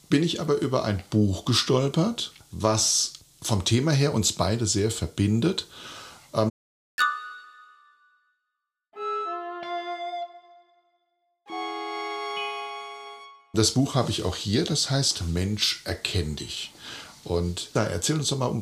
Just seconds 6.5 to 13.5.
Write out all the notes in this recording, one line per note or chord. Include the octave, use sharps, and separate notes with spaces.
D6 D#6 F#6 A6
G#4 E6
F4
F5
E4 G#4 F5 F#5 C#6
D#7 F#7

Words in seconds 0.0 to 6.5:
bin ich aber über ein Buch gestolpert, was vom Thema her uns beide sehr verbindet. Ähm,